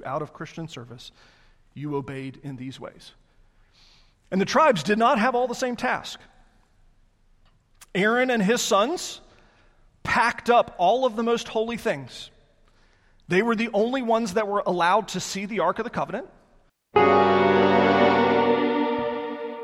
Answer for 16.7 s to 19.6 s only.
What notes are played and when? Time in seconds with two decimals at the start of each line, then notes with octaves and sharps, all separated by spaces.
16.96 G2 C#3 B3 D4 F#4 G#4 A#4